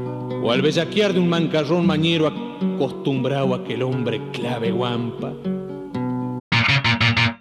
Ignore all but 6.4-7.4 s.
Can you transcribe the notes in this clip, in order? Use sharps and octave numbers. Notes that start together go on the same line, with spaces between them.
A#2
C#3
A#2
A#2
A#2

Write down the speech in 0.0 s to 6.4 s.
o al bellaquear de un mancarrón mañero acostumbrado a que el hombre clave guampa.